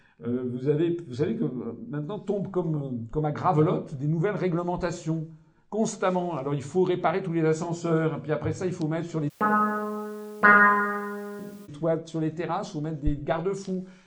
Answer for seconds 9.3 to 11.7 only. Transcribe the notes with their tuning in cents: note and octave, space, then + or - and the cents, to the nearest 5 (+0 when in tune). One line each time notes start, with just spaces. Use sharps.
G#3 +25
G#3 -25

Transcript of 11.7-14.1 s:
toits, sur les terrasses, il faut mettre des garde-fous.